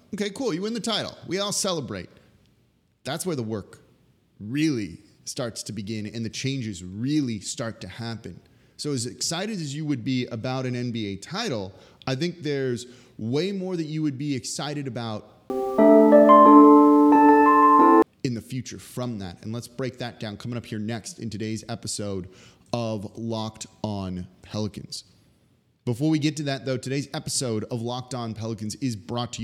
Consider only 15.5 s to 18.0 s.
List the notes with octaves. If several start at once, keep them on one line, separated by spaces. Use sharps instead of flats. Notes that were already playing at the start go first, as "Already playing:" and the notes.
Already playing: C4 G4
A3 D4 A4 E5
D5
C6
D4 A4
D4 A4 A5
A5
C6
C6
C4 E4 A4 A5